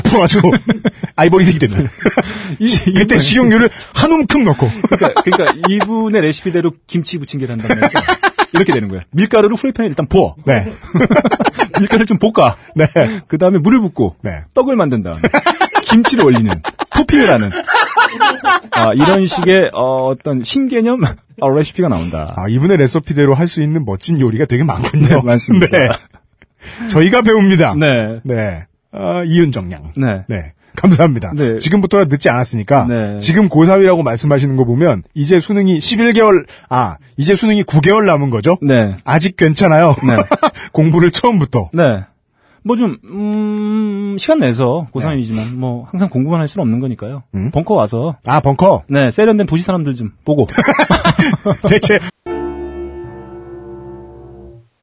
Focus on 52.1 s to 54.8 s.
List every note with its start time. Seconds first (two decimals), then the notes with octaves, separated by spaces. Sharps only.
52.26 C#2 D3 A3 F4 A4
53.04 C2 A#2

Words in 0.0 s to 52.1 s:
풀어가지고 아이보리색이 되면 그때 식용유를 한 움큼 넣고 그러니까, 그러니까 이분의 레시피대로 김치 부침개를 한다는 거죠. 이렇게 되는 거예요. 밀가루를 후라이팬에 일단 부어. 네. 밀가루를 좀 볶아. 네. 그 다음에 물을 붓고 네. 떡을 만든 다음에 김치를 올리는 토핑을 하는 아, 이런 식의 어, 떤 신개념 어, 레시피가 나온다. 아, 이분의 레시피대로 할수 있는 멋진 요리가 되게 많군요. 네, 많습니다. 네. 저희가 배웁니다. 네. 네. 아, 이은정 양. 네. 네. 감사합니다. 네. 지금부터라 늦지 않았으니까 네. 지금 고3이라고 말씀하시는 거 보면 이제 수능이 11개월 아 이제 수능이 9개월 남은 거죠? 네. 아직 괜찮아요. 네. 공부를 처음부터. 네. 뭐 좀, 음, 시간 내서 고3이지만 뭐 항상 공부만 할 수는 없는 거니까요. 음? 벙커 와서 아 벙커 네, 세련된 도시 사람들 좀 보고 대체